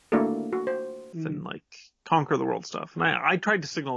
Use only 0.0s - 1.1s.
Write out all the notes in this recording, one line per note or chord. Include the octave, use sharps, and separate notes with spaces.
A3 A#3 D4 E4 F#4 A4
F#4
C5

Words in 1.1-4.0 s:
and like conquer the world stuff," and I I tried to signal